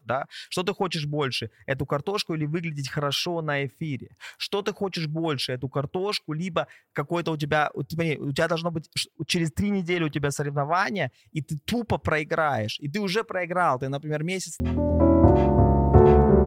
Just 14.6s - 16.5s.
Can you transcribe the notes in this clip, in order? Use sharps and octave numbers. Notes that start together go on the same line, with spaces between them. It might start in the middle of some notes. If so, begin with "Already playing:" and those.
Already playing: E1
D4
E1
C#4 E4
C#2 D4 F#4
C#2
D2 F#4 A4
G3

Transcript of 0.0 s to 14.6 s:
да? Что ты хочешь больше, эту картошку или выглядеть хорошо на эфире? Что ты хочешь больше, эту картошку, либо какой-то у тебя, у тебя, у тебя должно быть, через три недели у тебя соревнования, и ты тупо проиграешь, и ты уже проиграл, ты, например, месяц